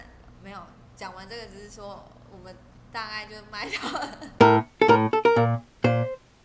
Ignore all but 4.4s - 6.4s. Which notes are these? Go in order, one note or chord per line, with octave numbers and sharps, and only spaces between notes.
A2 A#4
A4
A2 A#4
A4
A#4
A#2
A#2 C5